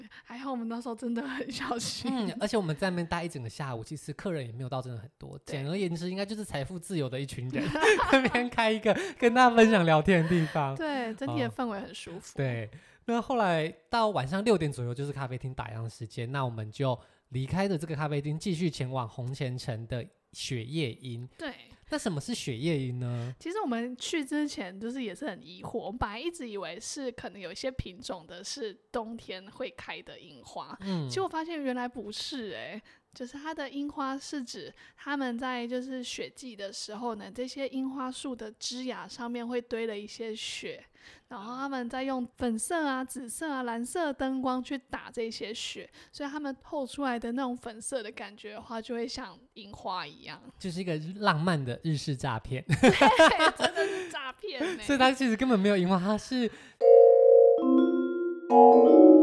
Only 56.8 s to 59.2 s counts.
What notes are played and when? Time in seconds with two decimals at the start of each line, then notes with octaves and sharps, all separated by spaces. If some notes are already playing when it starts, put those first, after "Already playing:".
56.81 A#4 C5 C#5 F5
57.58 C4 E4
57.78 F4
58.50 B3 A#4 C#5 F5 F#5 G#5
58.72 C4 E4 A4 A#4 C#5 D5
58.85 D#4 E4 F#4 C#5 D#5